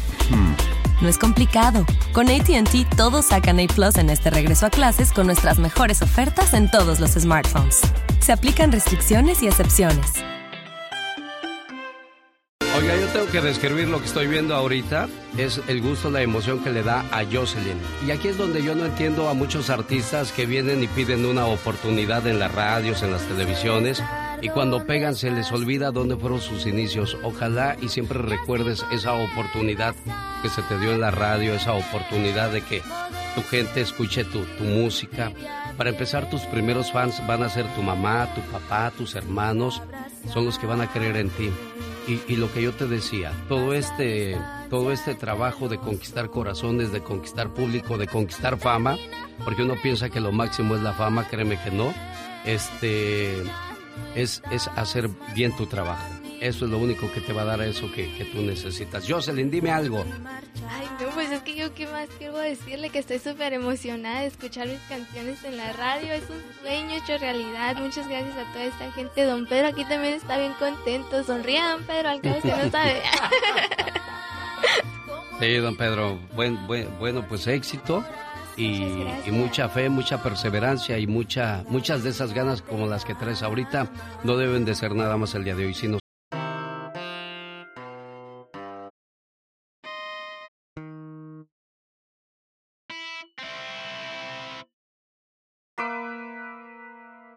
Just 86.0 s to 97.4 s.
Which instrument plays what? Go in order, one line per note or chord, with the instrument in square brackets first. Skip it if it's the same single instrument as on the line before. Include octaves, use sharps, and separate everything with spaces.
[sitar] C3 D#3 E4
F3
B2
G2
[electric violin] D#5 C6
[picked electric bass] D#3
[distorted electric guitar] E4
C4 E4
[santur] A#3 B4 E5 D6